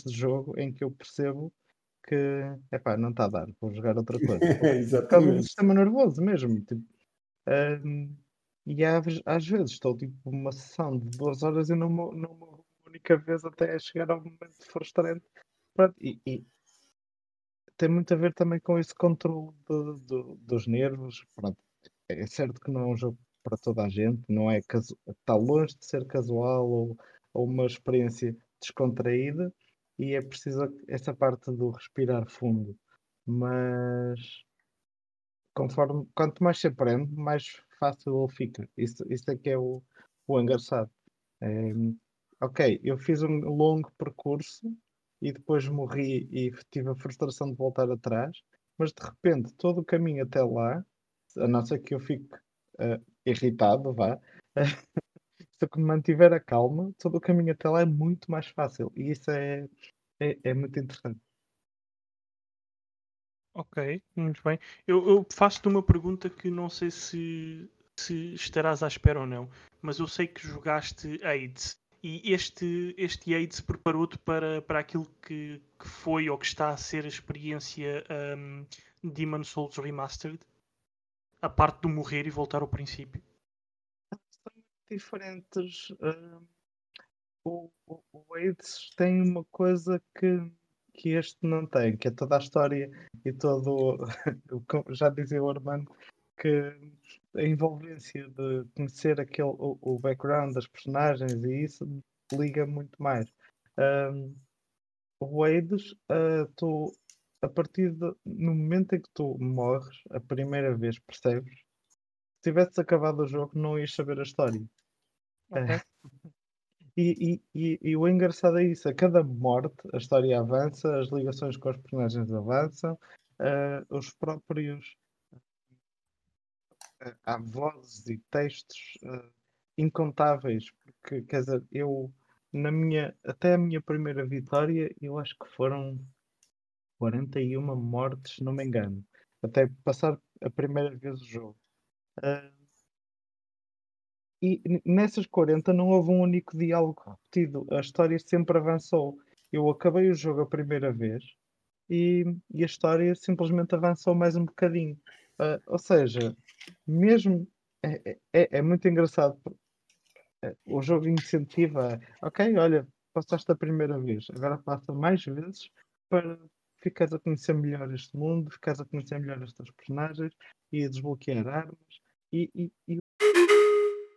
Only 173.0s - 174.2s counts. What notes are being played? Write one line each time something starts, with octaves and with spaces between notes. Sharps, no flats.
G#4
F4
G#4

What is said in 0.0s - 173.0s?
de jogo em que eu percebo que epá, não está a dar, vou jogar outra coisa. Por causa do sistema nervoso mesmo. Tipo, um, e às, às vezes estou tipo uma sessão de duas horas e não não uma única vez até chegar ao momento frustrante. Pronto, e, e, tem muito a ver também com esse controle dos nervos. Pronto, é certo que não é um jogo para toda a gente, não é está longe de ser casual ou, ou uma experiência descontraída e é preciso essa parte do respirar fundo. Mas conforme quanto mais se aprende, mais fácil ele fica. Isso, isso é que é o, o engraçado. É, ok, eu fiz um longo percurso e depois morri e tive a frustração de voltar atrás, mas de repente todo o caminho até lá, a não ser que eu fique uh, irritado, vá, se eu mantiver a calma, todo o caminho até lá é muito mais fácil e isso é, é, é muito interessante. Ok, muito bem. Eu, eu faço-te uma pergunta que não sei se, se estarás à espera ou não, mas eu sei que jogaste AIDS e este, este AIDS preparou-te para, para aquilo que, que foi ou que está a ser a experiência um, Demon Souls Remastered? A parte do morrer e voltar ao princípio? São diferentes. Uh, o, o, o AIDS tem uma coisa que, que este não tem, que é toda a história e todo. já dizia o Armando que a envolvência de conhecer aquele, o, o background das personagens e isso liga muito mais. Um, o Hades, uh, tu, a partir de, no momento em que tu morres, a primeira vez percebes, se tivesses acabado o jogo, não ias saber a história. Okay. Uh, e, e, e, o engraçado é isso: a cada morte, a história avança, as ligações com os personagens avançam, uh, os próprios há vozes e textos uh, incontáveis, porque quer dizer, eu na minha até a minha primeira vitória, eu acho que foram 41 mortes, se não me engano, até passar a primeira vez o jogo. Uh, e nessas 40 não houve um único diálogo repetido, a história sempre avançou. Eu acabei o jogo a primeira vez e, e a história simplesmente avançou mais um bocadinho. Uh, ou seja, mesmo é, é, é, é muito engraçado. É, o jogo incentiva, ok, olha, passaste a primeira vez, agora passa mais vezes para ficares a conhecer melhor este mundo, ficares a conhecer melhor estas personagens e a desbloquear armas. E, e,